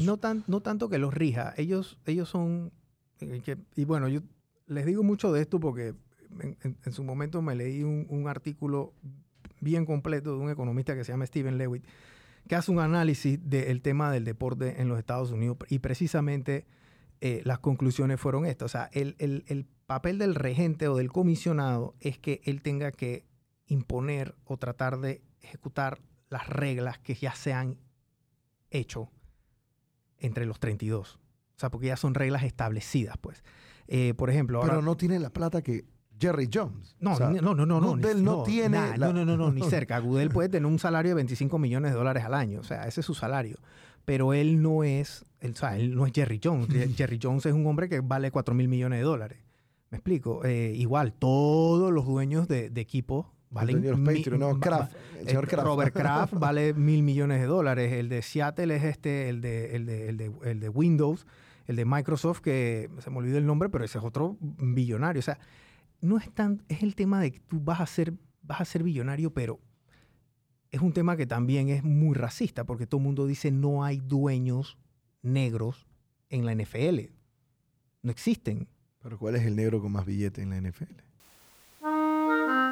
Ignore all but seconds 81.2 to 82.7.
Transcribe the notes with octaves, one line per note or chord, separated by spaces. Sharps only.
D#4
A#4
C4